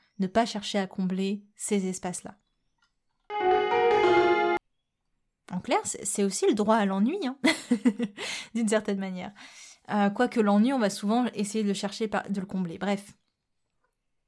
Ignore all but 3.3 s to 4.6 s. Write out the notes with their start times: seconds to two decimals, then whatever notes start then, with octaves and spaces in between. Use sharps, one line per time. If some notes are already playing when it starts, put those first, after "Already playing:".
Already playing: G#4
3.40 F#4
3.51 G#4
3.71 A#4
3.91 G#4
4.03 F4
4.17 F4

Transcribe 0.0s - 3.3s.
ne pas chercher à combler ces espaces-là.